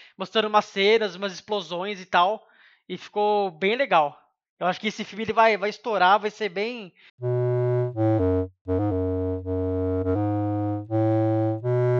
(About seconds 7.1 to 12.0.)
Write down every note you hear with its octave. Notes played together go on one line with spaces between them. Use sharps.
B2
A2
F#2
F#2
G#2
F#2
F#2
F#2
G#2
A2
B2